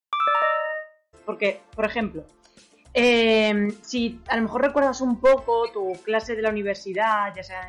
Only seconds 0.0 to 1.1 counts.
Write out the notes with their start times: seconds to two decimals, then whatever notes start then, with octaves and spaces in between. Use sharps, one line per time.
0.13 D6
0.20 E6
0.27 D5
0.35 A#5
0.42 D#5